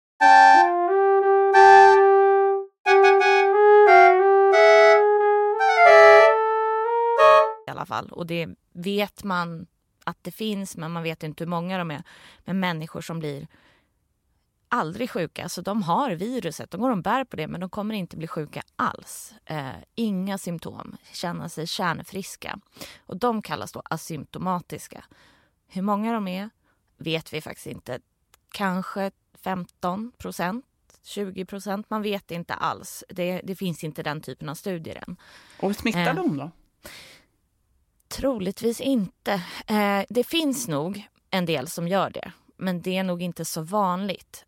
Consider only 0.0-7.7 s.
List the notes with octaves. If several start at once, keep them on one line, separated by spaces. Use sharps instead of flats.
C#4 G5 A5
F4
G4
G4
G4 G5 A5
G4 F#5 G#5
F#5 G#5
G4 F#5 G#5
G#4
F#4 F5 G5
G4
G#4 E5 F#5
G#4
A4
G5
F#5
F5
G#4 D5 E5
A4
A#4
A4 C#5 D#5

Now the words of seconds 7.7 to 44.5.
alla fall, och det vet man att det finns, men man vet inte hur många de är, men människor som blir aldrig sjuka. Så de har viruset, de går och bär på det men de kommer inte bli sjuka alls. Eh, inga symptom, känna sig kärnfriska. Och de kallas då asymptomatiska. Hur många de är vet vi faktiskt inte. Kanske 15 procent 20 procent, man vet inte alls. Det, det, finns inte den typen av studier än. Och smittar eh, de då? Troligtvis inte. Eh, det finns nog en del som gör det. Men det är nog inte så vanligt.